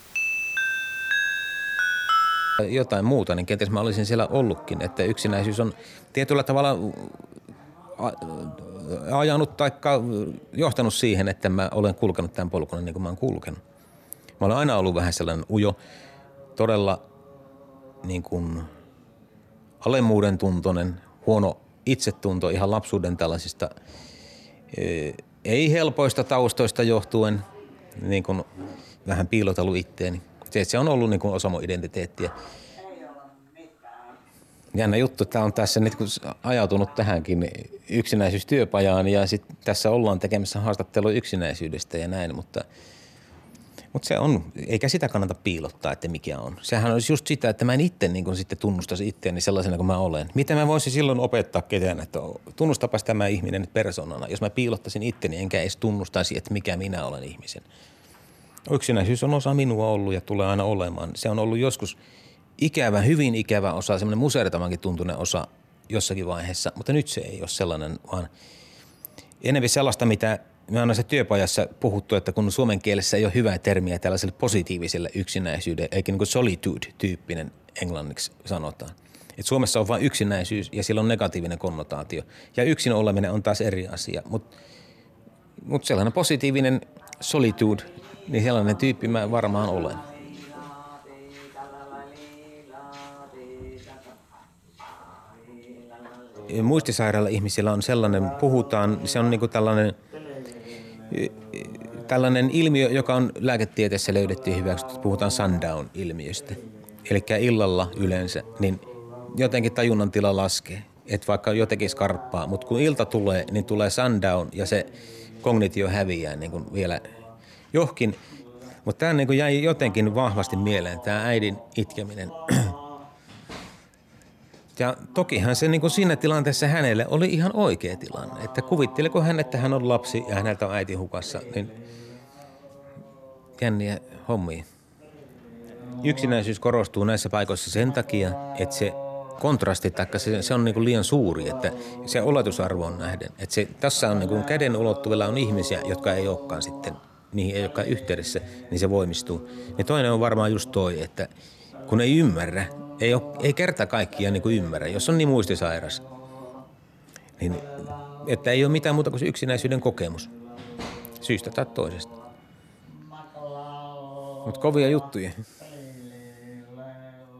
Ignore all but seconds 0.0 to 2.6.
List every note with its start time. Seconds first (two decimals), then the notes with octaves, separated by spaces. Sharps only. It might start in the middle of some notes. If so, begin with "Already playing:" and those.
0.16 E7
0.57 G6
1.11 G#6
1.79 F#6
2.09 E6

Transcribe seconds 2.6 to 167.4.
jotain muuta, niin kenties mä olisin siellä ollutkin. Että yksinäisyys on tietyllä tavalla ajanut tai johtanut siihen, että mä olen kulkenut tämän polkun niin kuin mä oon kulkenut. Mä olen aina ollut vähän sellainen ujo, todella niin kuin alemmuuden tuntoinen, huono itsetunto ihan lapsuuden tällaisista e, ei helpoista taustoista johtuen, niin kuin vähän piilotellut itteeni. Se, se on ollut niin kuin osa mun identiteettiä. Jännä juttu, tämä on tässä nyt kun ajautunut tähänkin yksinäisyystyöpajaan ja sitten tässä ollaan tekemässä haastattelua yksinäisyydestä ja näin, mutta, mutta se on, eikä sitä kannata piilottaa, että mikä on. Sehän olisi just sitä, että mä en itse niin sitten tunnustaisi itseäni sellaisena kuin mä olen. Miten mä voisin silloin opettaa ketään, että tunnustapas tämä ihminen nyt persoonana, jos mä piilottaisin itteni enkä edes tunnustaisi, että mikä minä olen ihmisen. Yksinäisyys on osa minua ollut ja tulee aina olemaan. Se on ollut joskus ikävä, hyvin ikävä osa, semmoinen musertavankin tuntunen osa jossakin vaiheessa, mutta nyt se ei ole sellainen, vaan enemmän sellaista, mitä me on se työpajassa puhuttu, että kun suomen kielessä ei ole hyvää termiä tällaiselle positiiviselle yksinäisyydelle, eikä niin solitude-tyyppinen englanniksi sanotaan. Et Suomessa on vain yksinäisyys ja sillä on negatiivinen konnotaatio. Ja yksin oleminen on taas eri asia. Mutta mut sellainen positiivinen solitude, niin sellainen tyyppi mä varmaan olen. muistisairailla ihmisillä on sellainen, puhutaan, se on niin kuin tällainen, tällainen ilmiö, joka on lääketieteessä löydetty hyväksytty, puhutaan sundown-ilmiöstä. Eli illalla yleensä, niin jotenkin tajunnan tila laskee. Että vaikka jotenkin skarppaa, mutta kun ilta tulee, niin tulee sundown ja se kognitio häviää niin kuin vielä johonkin. Mutta tämä niin jäi jotenkin vahvasti mieleen, tämä äidin itkeminen. Ja tokihan se niin kuin siinä tilanteessa hänelle oli ihan oikea tilanne. Että kuvitteliko hän, että hän on lapsi ja häneltä on äiti hukassa, niin jänniä hommia. Yksinäisyys korostuu näissä paikoissa sen takia, että se kontrasti, tai se, se on niin kuin liian suuri, että se oletusarvo on nähden. Että se, tässä on niin kuin käden ulottuvilla on ihmisiä, jotka ei olekaan sitten, niihin ei olekaan yhteydessä, niin se voimistuu. Ja toinen on varmaan just toi, että kun ei ymmärrä, ei, ole, ei kerta kaikkiaan niin kuin ymmärrä, jos on niin muistisairas, niin että ei ole mitään muuta kuin yksinäisyyden kokemus syystä tai toisesta. Mutta kovia juttuja.